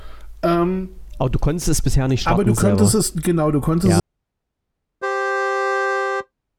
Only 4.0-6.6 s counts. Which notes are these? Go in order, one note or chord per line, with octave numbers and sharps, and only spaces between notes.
G4 C5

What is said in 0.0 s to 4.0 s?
Ähm, aber du konntest es bisher nicht starten. Aber du konntest selber. es, genau, du konntest Ja.